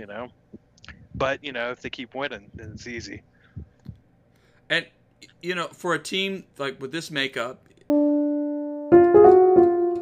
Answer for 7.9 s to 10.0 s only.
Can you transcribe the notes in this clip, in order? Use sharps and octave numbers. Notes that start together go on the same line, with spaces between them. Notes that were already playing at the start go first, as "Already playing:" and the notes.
Already playing: D4
F4
G#4
F#4
F4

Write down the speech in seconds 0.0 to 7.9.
you know. But you know, if they keep winning, then it's easy. And you know, for a team like with this makeup,